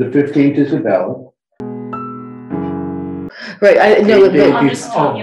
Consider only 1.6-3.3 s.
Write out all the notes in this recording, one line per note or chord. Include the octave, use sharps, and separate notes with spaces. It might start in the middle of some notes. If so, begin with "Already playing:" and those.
Already playing: B2 G#3
E6
F#2 C#3 E3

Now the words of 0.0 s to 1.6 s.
the the fifteenth is the ballot.